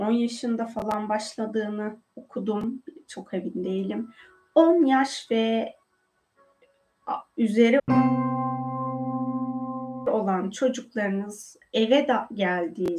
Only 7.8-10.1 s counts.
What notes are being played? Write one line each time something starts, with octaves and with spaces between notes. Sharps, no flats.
C3 B3 C4 C5 G5 C6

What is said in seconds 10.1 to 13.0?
olan çocuklarınız eve da geldiği